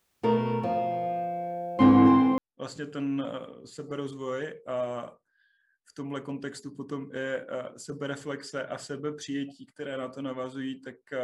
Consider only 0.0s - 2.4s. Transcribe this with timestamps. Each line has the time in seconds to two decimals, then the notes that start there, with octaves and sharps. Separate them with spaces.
0.23 B2 A3 A#4
0.63 F3
1.79 G#2 D3 E3 C4 C6
2.05 C5 G5